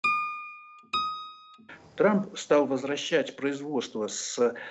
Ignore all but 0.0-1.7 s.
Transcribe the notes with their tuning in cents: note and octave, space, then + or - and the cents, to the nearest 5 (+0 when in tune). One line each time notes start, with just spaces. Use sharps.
D#6 -40
D#6 +15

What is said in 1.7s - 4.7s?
Трамп стал возвращать производство с,